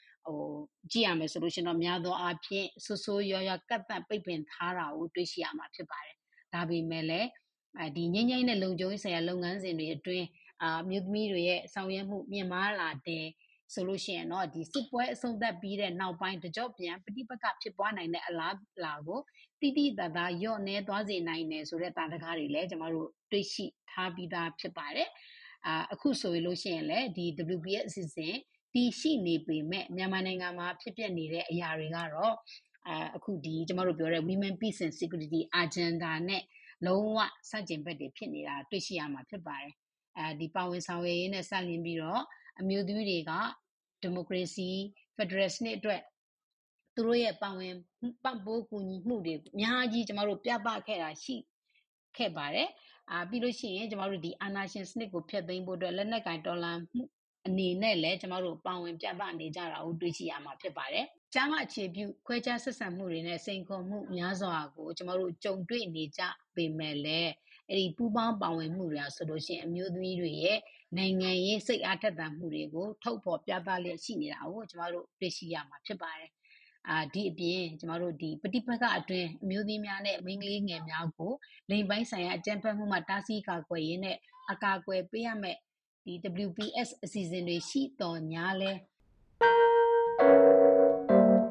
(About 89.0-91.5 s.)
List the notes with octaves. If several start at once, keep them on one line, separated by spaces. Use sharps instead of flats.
A#4 A#5 G6
C#4 A#4 B4 C#5 E5 F#5
G3 A#3 C5 E5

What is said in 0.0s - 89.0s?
ဟိုကြည့်ရမယ်ဆိုလို့ရှိရင်တော့များသောအားဖြင့်ဆူဆူရော်ရော်ကတ်တန့်ပိတ်ပင်ထားတာကိုတွေ့ရှိရမှာဖြစ်ပါတယ်။ဒါပေမဲ့လည်းအဲဒီငင်းကြိုင်းတဲ့လုံခြုံရေးဆိုင်ရာလုပ်ငန်းစဉ်တွေအတွင်းအာမြို့သမီးတွေရဲ့ဆောင်ရွက်မှုမြင့်မားလာတဲ့ဆိုလို့ရှိရင်တော့ဒီစစ်ပွဲအဆုံးသတ်ပြီးတဲ့နောက်ပိုင်းတကြော့ပြန်ပဋိပက္ခဖြစ်ပွားနိုင်တဲ့အလားလာကိုတိတိတသားယော့နေသွားစေနိုင်တယ်ဆိုတဲ့တာတကားတွေလည်းကျမတို့တွေ့ရှိထားပြီးသားဖြစ်ပါတယ် အာအခုဆိုရင်လို့ရှိရင်လည်းဒီ WPS အစီအစဉ် တည်ရှိနေပေမဲ့မြန်မာနိုင်ငံမှာဖြစ်ပျက်နေတဲ့အရာတွေကတော့ အာအခုဒီကျမတို့ပြောတဲ့ Women Peace and Security Agenda နဲ့ လုံးဝစတင်ဘက်တွေဖြစ်နေတာတွေ့ရှိရမှာဖြစ်ပါတယ်အဲဒီပါဝင်ဆောင်ရွက်ရေးနဲ့ဆက်လင်းပြီးတော့အမျိုးသမီးတွေကဒီမိုကရေစီဖက်ဒရယ်စနစ်အတွက်သူတို့ရဲ့ပါဝင်ပံ့ပိုးကူညီမှုတွေအများကြီးကျမတို့ပြသခဲ့တာရှိခဲ့ပါတယ်အာပြီးလို့ရှိရင်ကျမတို့ဒီအာနာရှင်စနစ်ကိုဖျက်သိမ်းဖို့အတွက်လက်နက်ကင်တော်လှန်မှုအနေနဲ့လည်းကျမတို့ပါဝင်ပြသနေကြတာကိုတွေ့ရှိရမှာဖြစ်ပါတယ်။ ကျမအခြေပြုခွဲခြားဆက်ဆံမှုတွေနဲ့စိန်ခေါ်မှုများစွာကိုကျမတို့ကြုံတွေ့နေကြပေမဲ့လည်းအဲ့ဒီပူပေါင်းပါဝင်မှုတွေကဆိုလို့ရှိရင်အမျိုးသမီးတွေရဲ့နိုင်ငံရေးစိတ်အားထက်သန်မှုတွေကိုထုတ်ဖော်ပြသလျက်ရှိနေတာကိုကျမတို့တွေ့ရှိရမှာဖြစ်ပါတယ်။အာဒီအပြင်ကျမတို့ဒီပฏิပတ်ကအတွင်းအမျိုးသမီးများနဲ့မိန်းကလေးငယ်များကိုလိင်ပိုင်းဆိုင်ရာအကြံဖက်မှုမှတားဆီးကာကွယ်ရေးနဲ့အကာအကွယ်ပေးရမယ့်ဒီ WPS အစီအစဉ်တွေရှိတော်ညာလဲ